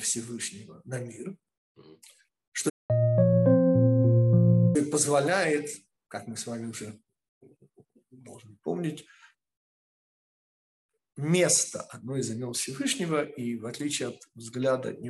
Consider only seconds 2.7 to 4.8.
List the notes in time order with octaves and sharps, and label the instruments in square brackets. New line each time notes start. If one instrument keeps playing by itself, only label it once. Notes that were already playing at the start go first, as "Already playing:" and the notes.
[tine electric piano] A#2 D#5
F3 C#5
C4 C5
A#2
A#2
F3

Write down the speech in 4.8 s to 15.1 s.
и позволяет, как мы с вами уже должны помнить, место одно из имен Всевышнего, и в отличие от взгляда не